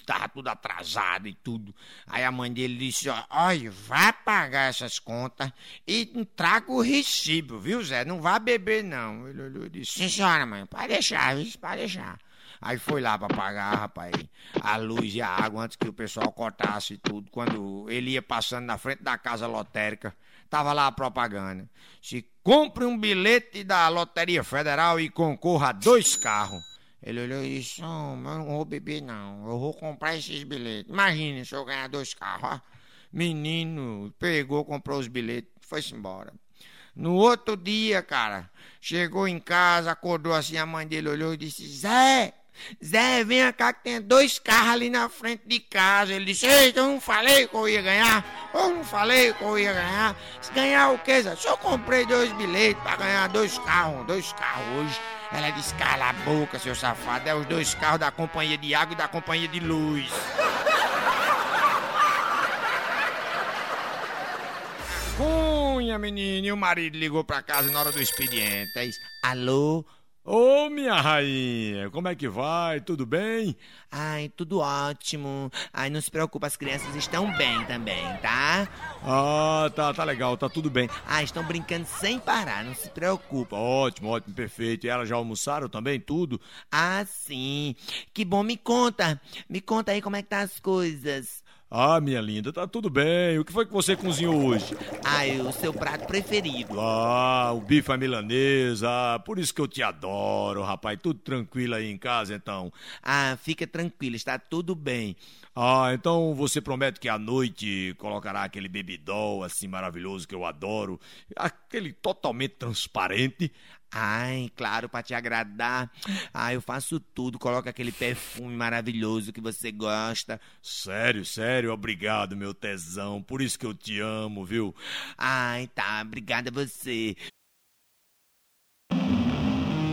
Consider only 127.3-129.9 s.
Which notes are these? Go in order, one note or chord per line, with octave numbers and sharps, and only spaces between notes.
F3 G3 B3 C4
F2 G#2 A#3 B3
D#1 D2
A#2 G#3 C4
E1 F2 D#3
D#3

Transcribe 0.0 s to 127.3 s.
tava tudo atrasado e tudo. Aí a mãe dele disse, ó, olha, vai pagar essas contas e traga o recibo, viu, Zé? Não vá beber, não. Ele olhou e disse, sim, senhora, mãe, pode deixar, viu? Pode deixar. Aí foi lá pra pagar, rapaz, a luz e a água antes que o pessoal cortasse tudo. Quando ele ia passando na frente da casa lotérica, tava lá a propaganda. Se compre um bilhete da Loteria Federal e concorra a dois carros. Ele olhou e disse: oh, não vou beber, não. Eu vou comprar esses bilhetes. Imagine se eu ganhar dois carros. Menino pegou, comprou os bilhetes, foi-se embora. No outro dia, cara, chegou em casa, acordou assim, a mãe dele olhou e disse: Zé, Zé, vem cá que tem dois carros ali na frente de casa. Ele disse, eita, eu não falei que eu ia ganhar. Eu não falei que eu ia ganhar. Se ganhar o quê, Zé? Só comprei dois bilhetes pra ganhar dois carros, dois carros hoje. Ela disse, cala a boca, seu safado. É os dois carros da companhia de água e da companhia de luz. Cunha, menino, e o marido ligou pra casa na hora do expediente. Alô? Ô, oh, minha rainha, como é que vai? Tudo bem? Ai, tudo ótimo. Ai, não se preocupa, as crianças estão bem também, tá? Ah, tá, tá legal, tá tudo bem. Ah, estão brincando sem parar, não se preocupa. Ótimo, ótimo, perfeito. E elas já almoçaram também, tudo? Ah, sim. Que bom, me conta. Me conta aí como é que tá as coisas. Ah, minha linda, tá tudo bem. O que foi que você cozinhou hoje? Ah, o seu prato preferido. Ah, o bife à milanesa. Ah, por isso que eu te adoro, rapaz. Tudo tranquilo aí em casa, então? Ah, fica tranquilo, está tudo bem. Ah, então você promete que à noite colocará aquele bebidol assim maravilhoso que eu adoro, aquele totalmente transparente. Ai, claro, para te agradar. Ah, eu faço tudo, coloco aquele perfume maravilhoso que você gosta. Sério, sério, obrigado, meu tesão. Por isso que eu te amo, viu? Ai, tá, obrigada a você.